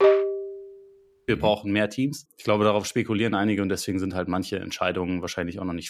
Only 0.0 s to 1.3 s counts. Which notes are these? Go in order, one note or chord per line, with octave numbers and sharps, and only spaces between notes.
G4 D#5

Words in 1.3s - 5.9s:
wir brauchen mehr Teams. Ich glaube, darauf spekulieren einige und deswegen sind halt manche Entscheidungen wahrscheinlich auch noch nicht